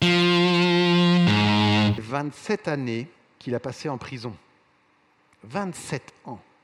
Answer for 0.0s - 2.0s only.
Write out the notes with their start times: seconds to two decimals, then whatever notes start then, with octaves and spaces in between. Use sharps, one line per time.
0.02 F3
1.27 G#2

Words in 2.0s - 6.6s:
27 années qu'il a passées en prison. 27 ans